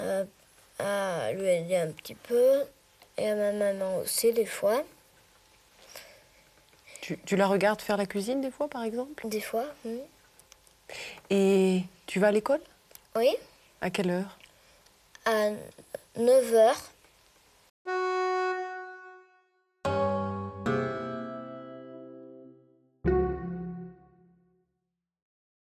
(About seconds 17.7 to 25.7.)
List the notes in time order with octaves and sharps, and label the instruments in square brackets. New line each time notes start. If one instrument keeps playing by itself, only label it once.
[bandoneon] F#4
[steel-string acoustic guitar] G2 [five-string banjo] C#4 C#5
[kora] C3 [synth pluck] A#3 G#4 [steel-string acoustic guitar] E4
[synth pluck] C#2 F3 F#4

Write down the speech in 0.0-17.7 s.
à lui aider un petit peu et à ma maman aussi des fois. Tu, tu la regardes faire la cuisine des fois par exemple? Des fois, oui. Et tu vas à l'école? Oui. À quelle heure? À 9h.